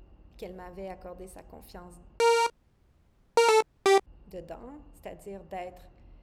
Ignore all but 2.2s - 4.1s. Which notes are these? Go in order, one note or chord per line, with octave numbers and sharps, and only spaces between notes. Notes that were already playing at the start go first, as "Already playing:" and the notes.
Already playing: A#4
A#4
A4
G4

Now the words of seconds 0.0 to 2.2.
qu'elle m'avait accordé sa confiance